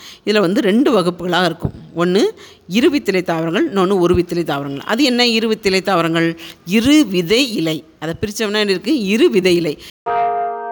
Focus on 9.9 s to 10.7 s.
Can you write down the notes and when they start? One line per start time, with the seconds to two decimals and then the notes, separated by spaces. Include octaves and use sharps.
10.06 A#3 G#4 G5